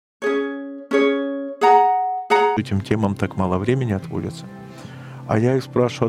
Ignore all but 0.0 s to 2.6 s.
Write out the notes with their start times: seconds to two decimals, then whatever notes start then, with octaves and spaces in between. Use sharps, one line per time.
0.22 C#4 G#4 C#5
0.91 C#4 G#4 C#5
1.61 G#4 F#5 A#5
2.30 G#4 F#5 A#5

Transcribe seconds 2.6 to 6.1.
этим темам так мало времени отводится. А я их спрашиваю